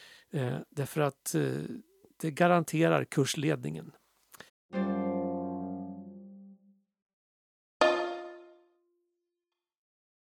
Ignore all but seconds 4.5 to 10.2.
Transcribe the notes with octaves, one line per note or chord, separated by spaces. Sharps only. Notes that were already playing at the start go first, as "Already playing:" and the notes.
F#2 F3 G3 C5 D5
F4 D#5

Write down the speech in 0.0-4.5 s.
Eh, därför att eh, det garanterar kursledningen.